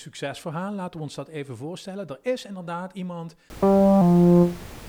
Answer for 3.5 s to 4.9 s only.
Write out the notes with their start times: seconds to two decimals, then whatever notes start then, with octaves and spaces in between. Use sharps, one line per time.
3.62 G3
4.01 F3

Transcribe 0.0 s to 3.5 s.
succesverhaal. Laten we ons dat even voorstellen. Er is inderdaad iemand